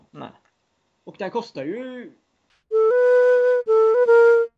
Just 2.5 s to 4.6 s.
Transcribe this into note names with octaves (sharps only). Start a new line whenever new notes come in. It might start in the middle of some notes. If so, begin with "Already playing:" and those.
A4
B4
A4
B4
A#4